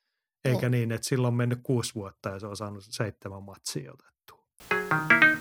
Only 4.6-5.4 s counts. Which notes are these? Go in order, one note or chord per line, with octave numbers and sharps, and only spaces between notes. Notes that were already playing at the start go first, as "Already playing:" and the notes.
F#3 G#4
D#3
A#3 E4
D#4